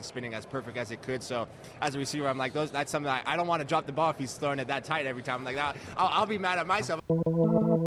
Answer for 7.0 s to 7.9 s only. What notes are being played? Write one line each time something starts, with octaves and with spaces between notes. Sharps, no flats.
E3
E3
A3
E3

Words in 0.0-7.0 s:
spinning as perfect as it could. So as a receiver, I'm like, those that's something I, I don't want to drop the ball if he's throwing it that tight every time. I'm like, I'll, I'll, I'll be mad at myself.